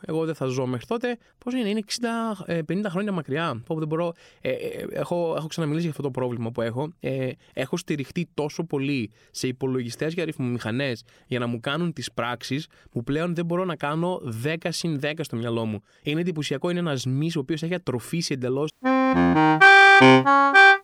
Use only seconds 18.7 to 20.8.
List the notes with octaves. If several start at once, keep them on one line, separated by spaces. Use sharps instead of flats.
C4
F2
D#3
G4
C3
C#4
G4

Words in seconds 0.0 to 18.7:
Εγώ δεν θα ζω μέχρι τότε. Πώς είναι, είναι 60, 50 ε, χρόνια μακριά. Που δεν μπορώ. Ε, ε, έχω, έχω ξαναμιλήσει για αυτό το πρόβλημα που έχω. Ε, έχω στηριχτεί τόσο πολύ σε υπολογιστές και αριθμομηχανέ για να μου κάνουν τις πράξεις που πλέον δεν μπορώ να κάνω 10 συν 10 στο μυαλό μου. Είναι εντυπωσιακό, είναι ένας μη ο οποίος έχει ατροφήσει εντελώς.